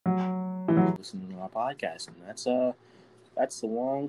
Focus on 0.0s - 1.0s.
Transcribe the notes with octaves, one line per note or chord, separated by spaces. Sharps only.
F#3
E3
F#3